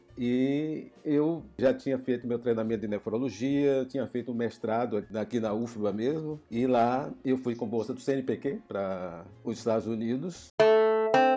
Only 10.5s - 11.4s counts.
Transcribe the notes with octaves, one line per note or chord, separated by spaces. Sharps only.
A3
C4